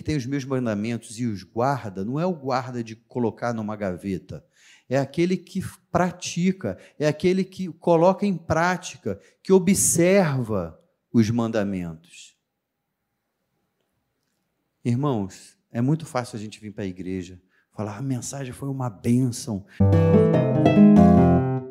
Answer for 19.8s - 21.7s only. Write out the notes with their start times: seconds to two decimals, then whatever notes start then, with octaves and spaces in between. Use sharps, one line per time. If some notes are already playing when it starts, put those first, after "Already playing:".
Already playing: G2
19.92 E3
20.13 A3
20.33 C3 D#5
20.55 D#3
20.66 E5
20.76 G#3
20.96 F2
21.17 C3